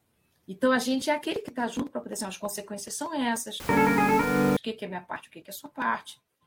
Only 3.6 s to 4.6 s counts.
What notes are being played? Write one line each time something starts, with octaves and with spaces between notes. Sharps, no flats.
D3 G3 A#3 C#4 A#4
A4
A#4
G#4
A4
D3 G3 B3 A#4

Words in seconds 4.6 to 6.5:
o que, é minha parte, o que, é a sua parte.